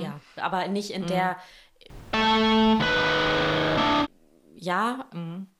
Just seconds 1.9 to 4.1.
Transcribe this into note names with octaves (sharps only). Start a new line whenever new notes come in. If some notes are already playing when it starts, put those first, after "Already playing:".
A3 A5
D#2 B4
D4 E4